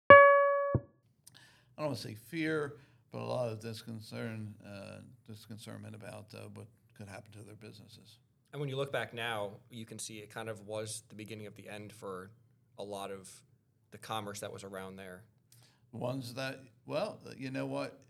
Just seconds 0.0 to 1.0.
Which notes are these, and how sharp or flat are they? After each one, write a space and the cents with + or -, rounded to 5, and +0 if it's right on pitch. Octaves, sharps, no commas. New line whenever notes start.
C#5 +30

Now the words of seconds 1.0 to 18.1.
I don't want to say fear, but a lot of disconcern, uh, disconcernment about uh, what could happen to their businesses. And when you look back now, you can see it kind of was the beginning of the end for a lot of the commerce that was around there. The ones that, well, you know what?